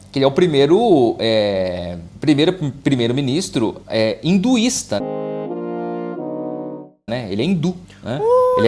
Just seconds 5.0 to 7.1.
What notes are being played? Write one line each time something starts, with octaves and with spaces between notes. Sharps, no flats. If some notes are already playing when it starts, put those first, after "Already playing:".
Already playing: D#3 G#3 C4
F3 A#3 D4 F4
D3 F#3 B3 D#4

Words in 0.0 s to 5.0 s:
Que ele é o primeiro, é, primeiro primeiro-ministro é, hinduísta,